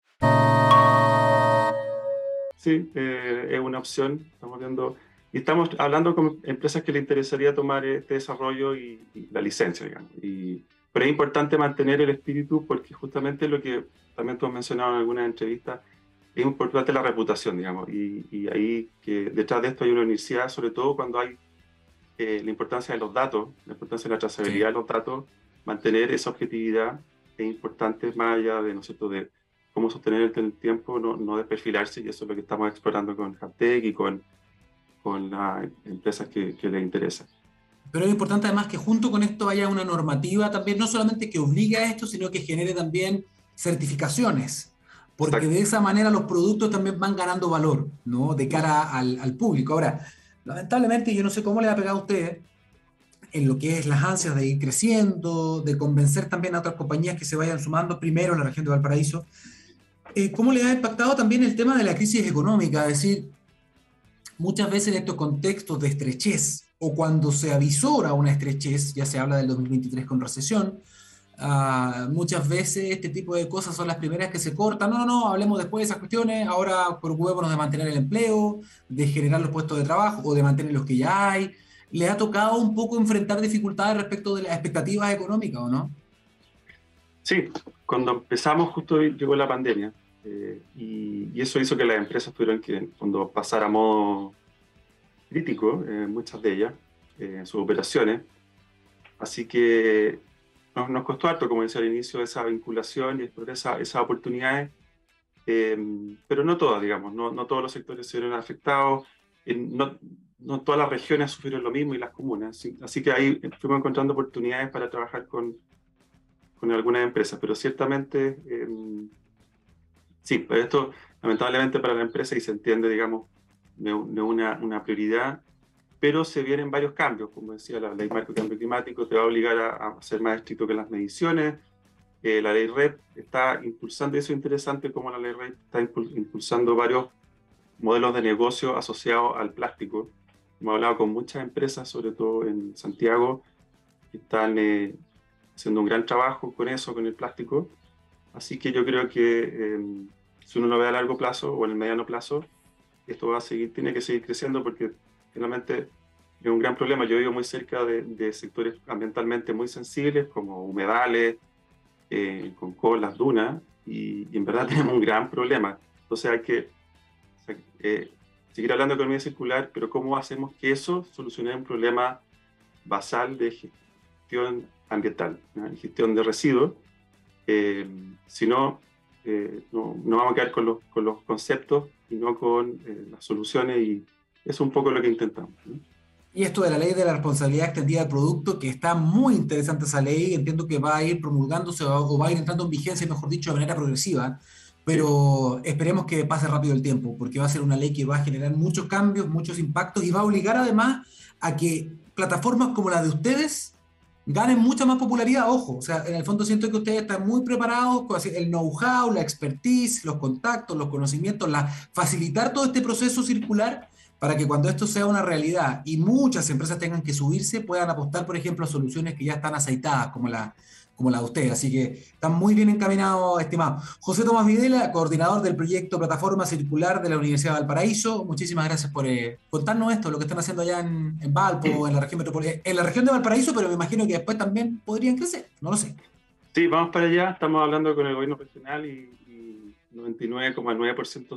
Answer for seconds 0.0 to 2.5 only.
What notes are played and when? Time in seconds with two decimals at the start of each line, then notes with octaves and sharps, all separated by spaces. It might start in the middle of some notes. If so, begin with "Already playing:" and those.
0.22 A#2 C#3 A3 D#4 C#5 D#5
0.71 C#6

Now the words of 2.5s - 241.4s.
sí, eh, es una opción. Estamos viendo y estamos hablando con empresas que le interesaría tomar este desarrollo y, la licencia, digamos. Y, pero es importante mantener el espíritu porque justamente lo que también tú has mencionado en algunas entrevistas, es importante la reputación, digamos, y, ahí que detrás de esto hay una universidad, sobre todo cuando hay eh, la importancia de los datos, la importancia de la trazabilidad de los datos, mantener esa objetividad es importante más allá de, ¿no cierto?, de cómo sostener el tiempo, no, no desperfilarse, y eso es lo que estamos explorando con Captec y con, con las empresas que, que les interesan. Pero es importante además que junto con esto haya una normativa también, no solamente que obligue a esto, sino que genere también certificaciones porque de esa manera los productos también van ganando valor, ¿no? De cara al, público. Ahora, lamentablemente, yo no sé cómo le ha pegado a usted en lo que es las ansias de ir creciendo, de convencer también a otras compañías que se vayan sumando primero en la región de Valparaíso. Eh, ¿Cómo le ha impactado también el tema de la crisis económica? Es decir, muchas veces en estos contextos de estrechez o cuando se avisora una estrechez, ya se habla del 2023 con recesión, Ah, muchas veces este tipo de cosas son las primeras que se cortan. No, no, no, hablemos después de esas cuestiones. Ahora preocupémonos de mantener el empleo, de generar los puestos de trabajo o de mantener los que ya hay. ¿Le ha tocado un poco enfrentar dificultades respecto de las expectativas económicas o no? Sí, cuando empezamos justo llegó la pandemia eh, y, eso hizo que las empresas tuvieran que cuando pasar a modo crítico, eh, muchas de ellas, eh, en sus operaciones. Así que nos, costó harto, como decía al inicio, esa vinculación y explorar esas oportunidades, eh, pero no todas, digamos, no, no, todos los sectores se vieron afectados, no, no, todas las regiones sufrieron lo mismo y las comunas, así, que ahí fuimos encontrando oportunidades para trabajar con, con algunas empresas, pero ciertamente, eh, sí, esto lamentablemente para la empresa y se entiende, digamos, de, una, una prioridad pero se vienen varios cambios, como decía la ley marco de cambio climático, te va a obligar a, ser más estricto que las mediciones, eh, la ley RED está impulsando, eso es interesante como la ley RED está impulsando varios modelos de negocio asociados al plástico. Hemos hablado con muchas empresas, sobre todo en Santiago, que están eh, haciendo un gran trabajo con eso, con el plástico. Así que yo creo que eh, si uno lo ve a largo plazo o en el mediano plazo, esto va a seguir, tiene que seguir creciendo porque finalmente es un gran problema. Yo vivo muy cerca de, sectores ambientalmente muy sensibles, como humedales, eh, con colas, dunas, y, en verdad tenemos un gran problema. Entonces hay que eh, seguir hablando de economía circular, pero ¿cómo hacemos que eso solucione un problema basal de gestión ambiental, y gestión de residuos? Eh, si no, no, no, vamos a quedar con los, con los conceptos y no con las soluciones y es un poco lo que intentamos. Y esto de la ley de la responsabilidad extendida del producto, que está muy interesante esa ley, entiendo que va a ir promulgándose o va a ir entrando en vigencia, mejor dicho, de manera progresiva, pero esperemos que pase rápido el tiempo, porque va a ser una ley que va a generar muchos cambios, muchos impactos y va a obligar además a que plataformas como la de ustedes ganen mucha más popularidad, ojo, o sea, en el fondo siento que ustedes están muy preparados con el know-how, la expertise, los contactos, los conocimientos, la, facilitar todo este proceso circular para que cuando esto sea una realidad y muchas empresas tengan que subirse, puedan apostar, por ejemplo, a soluciones que ya están aceitadas, como la, como la de usted. Así que están muy bien encaminados, estimado. José Tomás Videla, coordinador del proyecto Plataforma Circular de la Universidad de Valparaíso. Muchísimas gracias por eh, contarnos esto, lo que están haciendo allá en, Valpo, en la región metropolitana, en la región de Valparaíso, pero me imagino que después también podrían crecer, no lo sé. Sí, vamos para allá. Estamos hablando con el gobierno regional y, 99,9%